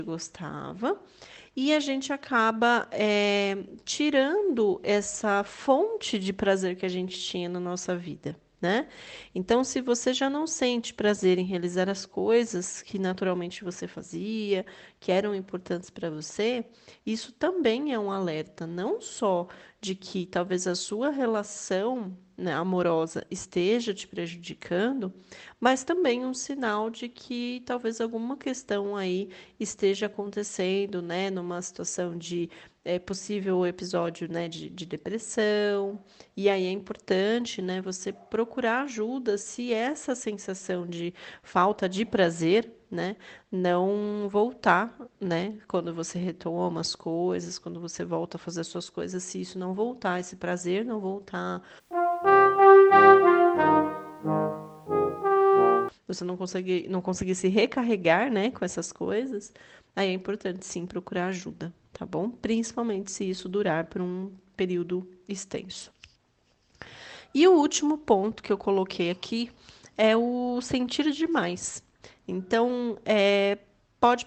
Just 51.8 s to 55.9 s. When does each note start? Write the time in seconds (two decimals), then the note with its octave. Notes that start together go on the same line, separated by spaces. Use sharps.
51.92 F4
52.24 F2 C#3 F3 G4
52.57 G4
52.89 G#2 F3 G4
53.23 F4
53.55 G2 D#3 D#4
54.22 G#2 D#3
54.87 F2 C3 D#3 G#4
55.20 G4
55.53 A#2 F3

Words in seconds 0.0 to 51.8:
gostava e a gente acaba é, tirando essa fonte de prazer que a gente tinha na nossa vida. Né? Então, se você já não sente prazer em realizar as coisas que naturalmente você fazia, que eram importantes para você, isso também é um alerta, não só de que talvez a sua relação né, amorosa esteja te prejudicando, mas também um sinal de que talvez alguma questão aí esteja acontecendo, né, numa situação de é, possível episódio né, de, de, depressão. E aí é importante né, você procurar ajuda se essa sensação de falta de prazer né, não voltar, né, quando você retoma as coisas, quando você volta a fazer suas coisas, se isso não voltar, esse prazer não voltar,